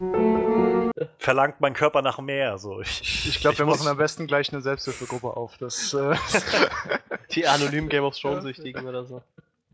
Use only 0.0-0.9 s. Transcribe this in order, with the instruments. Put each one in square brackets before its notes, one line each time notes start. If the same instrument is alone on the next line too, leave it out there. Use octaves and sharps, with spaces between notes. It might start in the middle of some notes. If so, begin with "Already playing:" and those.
Already playing: [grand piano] F#3
[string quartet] A3 [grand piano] A4
[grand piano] A4
[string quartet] A#3
[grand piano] F#3